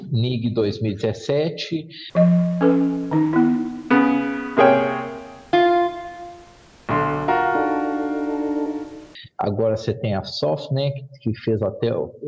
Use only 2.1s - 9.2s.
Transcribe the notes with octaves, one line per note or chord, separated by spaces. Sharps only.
F3 D#5
C#4 A4 B4
D#3 D#4
B3 E4
C#3 B3
C3 A#3 G#4 C#5 G5
F4
B1 D3 C6
F4 F#4 A#4
D4 D#4 A4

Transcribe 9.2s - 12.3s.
agora você tem a Soft, né, que, fez até o,